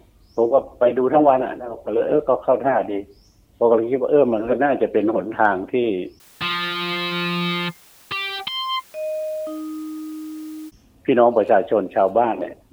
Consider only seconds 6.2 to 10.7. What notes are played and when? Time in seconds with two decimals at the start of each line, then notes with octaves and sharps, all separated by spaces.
6.42 F3
8.12 G4
8.48 C6
8.94 D#5
9.47 D#4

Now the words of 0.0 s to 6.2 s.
ผมก็ไปดูทั้งวันอะก็เลยเออก็เข้าท่าดีผมก็เลยคิดว่าเออมันก็น่าจะเป็นหนทางที่